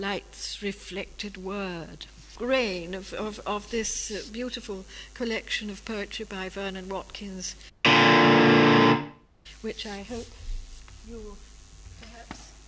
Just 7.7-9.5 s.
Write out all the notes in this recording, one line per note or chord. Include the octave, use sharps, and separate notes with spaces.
A#2 D3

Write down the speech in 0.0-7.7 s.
light's reflected word. Grain of, of, of this uh, beautiful collection of poetry by Vernon Watkins,